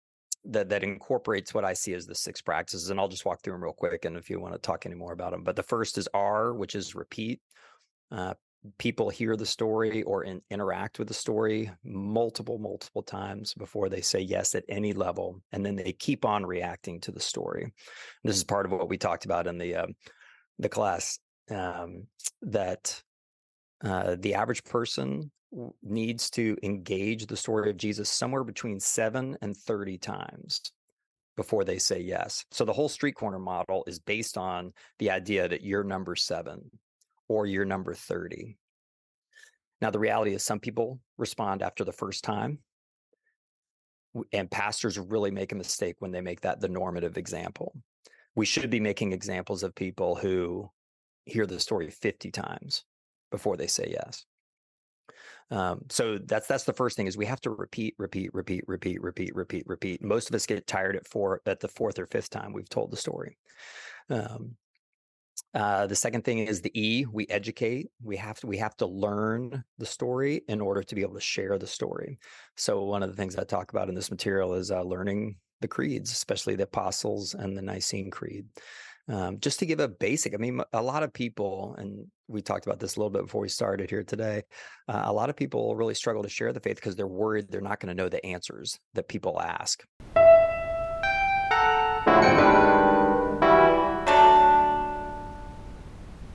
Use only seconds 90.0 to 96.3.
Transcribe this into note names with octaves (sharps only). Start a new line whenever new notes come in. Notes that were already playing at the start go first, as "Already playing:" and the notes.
E5
G5
A4 F#5 A#5
A2 D3 F3 G#3 E4 F#4
G1 C4 G5 C#7
D#3 G3 G#3 D4 B4
E3 G3 E4 F#4
F#3 A3 D4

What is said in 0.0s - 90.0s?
that that incorporates what I see as the six practices, and I'll just walk through them real quick. And if you want to talk any more about them, but the first is R, which is repeat. Uh, people hear the story or in, interact with the story multiple multiple times before they say yes at any level and then they keep on reacting to the story this is part of what we talked about in the uh, the class um, that uh, the average person needs to engage the story of Jesus somewhere between seven and 30 times before they say yes. So the whole street corner model is based on the idea that you're number seven or you're number 30. Now, the reality is some people respond after the first time. And pastors really make a mistake when they make that the normative example. We should be making examples of people who hear the story 50 times before they say yes. Um, so that's that's the first thing is we have to repeat, repeat, repeat, repeat, repeat, repeat, repeat. Most of us get tired at four at the fourth or fifth time we've told the story. Um, uh, the second thing is the E. We educate. We have to we have to learn the story in order to be able to share the story. So one of the things I talk about in this material is uh, learning the creeds, especially the Apostles and the Nicene Creed. Um, just to give a basic, I mean, a lot of people, and we talked about this a little bit before we started here today. Uh, a lot of people really struggle to share the faith because they're worried they're not going to know the answers that people ask.